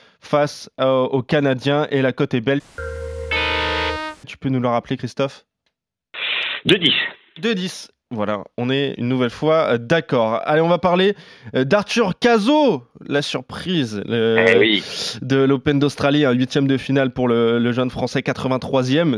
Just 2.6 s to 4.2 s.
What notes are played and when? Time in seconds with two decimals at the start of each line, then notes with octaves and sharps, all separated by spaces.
2.78 D#2 A#4 C5
3.33 D#4 A4 B4